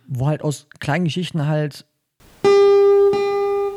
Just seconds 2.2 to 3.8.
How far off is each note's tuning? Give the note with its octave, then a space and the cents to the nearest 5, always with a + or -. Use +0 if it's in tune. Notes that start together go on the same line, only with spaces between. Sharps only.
G4 +35
G4 +40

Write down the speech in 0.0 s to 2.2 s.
Wo halt aus kleinen Geschichten halt